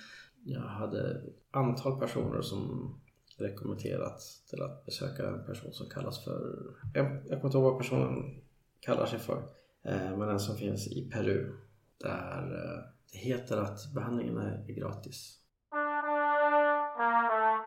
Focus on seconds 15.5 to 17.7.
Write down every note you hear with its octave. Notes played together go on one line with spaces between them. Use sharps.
D4
D4
A#3
A3